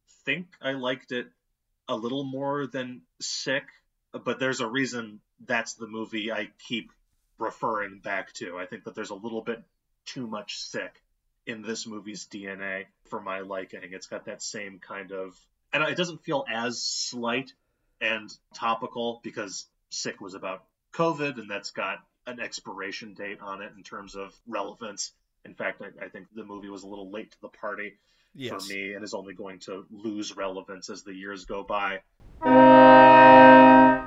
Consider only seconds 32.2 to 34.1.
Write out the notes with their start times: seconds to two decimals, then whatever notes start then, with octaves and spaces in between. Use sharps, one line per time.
32.44 C3 C4 D#4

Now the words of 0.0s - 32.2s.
think I liked it a little more than Sick, but there's a reason that's the movie I keep referring back to. I think that there's a little bit too much Sick in this movie's DNA for my liking. It's got that same kind of, and it doesn't feel as slight and topical because Sick was about COVID, and that's got an expiration date on it in terms of relevance. In fact, I, I think the movie was a little late to the party Yes. for me and is only going to lose relevance as the years go by.